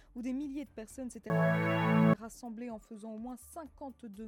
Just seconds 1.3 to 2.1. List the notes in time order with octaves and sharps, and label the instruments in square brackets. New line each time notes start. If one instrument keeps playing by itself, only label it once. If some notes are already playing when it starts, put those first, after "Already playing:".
Already playing: [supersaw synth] A2 E3 A3 C#5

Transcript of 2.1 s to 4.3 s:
rassemblées en faisant au moins 52